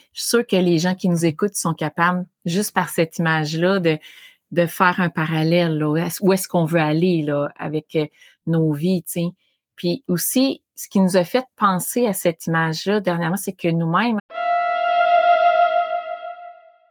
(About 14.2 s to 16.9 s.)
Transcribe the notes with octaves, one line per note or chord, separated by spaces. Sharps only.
E5 F5